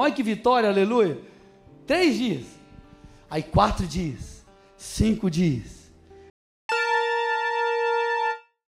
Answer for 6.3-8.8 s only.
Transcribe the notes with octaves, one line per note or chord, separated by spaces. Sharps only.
A#4 A5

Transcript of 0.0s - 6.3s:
Olha que vitória, aleluia. Três dias. Aí quatro dias, cinco dias,